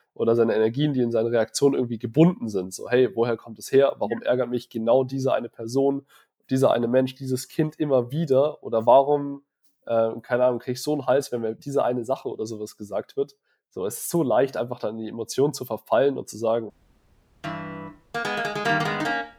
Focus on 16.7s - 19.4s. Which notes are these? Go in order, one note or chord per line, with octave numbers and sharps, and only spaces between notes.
G2 E3
A#3
G#3 B3
A#3
G#3
G#3
G2 D#3 G3 A#3
A#3
G#3 B3
D#4
A#3 C#4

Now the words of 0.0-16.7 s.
oder seine Energien, die in seine Reaktionen irgendwie gebunden sind. So, hey, woher kommt es her? Warum ärgert mich genau diese eine Person, dieser eine Mensch, dieses Kind immer wieder? Oder warum äh, keine Ahnung, kriege ich so einen Hals, wenn mir diese eine Sache oder sowas gesagt wird. So, es ist so leicht, einfach dann in die Emotionen zu verfallen und zu sagen,